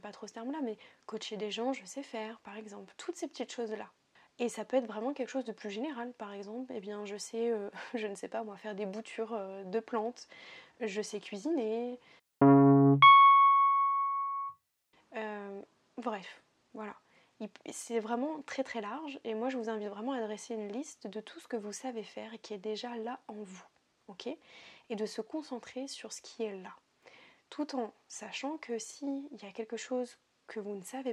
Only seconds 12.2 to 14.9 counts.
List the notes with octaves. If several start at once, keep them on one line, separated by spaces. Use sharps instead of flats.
C#3
C#6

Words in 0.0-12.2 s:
pas trop ce terme-là, mais coacher des gens, je sais faire par exemple, toutes ces petites choses-là. Et ça peut être vraiment quelque chose de plus général. Par exemple, eh bien, je sais, euh, je ne sais pas moi, faire des boutures euh, de plantes, je sais cuisiner,